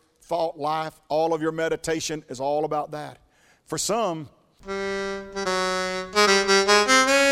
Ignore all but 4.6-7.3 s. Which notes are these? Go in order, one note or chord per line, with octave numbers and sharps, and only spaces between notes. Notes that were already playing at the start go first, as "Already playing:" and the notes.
G3
G3
F#3
G#3
G3
G3
G#3
C4
C#4